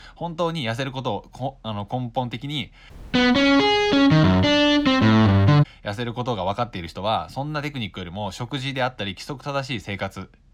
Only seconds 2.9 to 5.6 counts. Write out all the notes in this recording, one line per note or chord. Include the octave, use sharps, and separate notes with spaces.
B3
C#4
G#4
C#4
D#3
F#2
D4
C4
A2
G2
D3